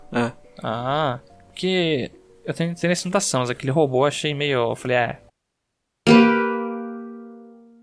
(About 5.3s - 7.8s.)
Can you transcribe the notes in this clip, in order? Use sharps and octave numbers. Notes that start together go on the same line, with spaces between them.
A#3 G4 B4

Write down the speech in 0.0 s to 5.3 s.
É. Ah, porque eu tenho interesse no da Samus. Aquele robô eu achei meio. Eu falei, é.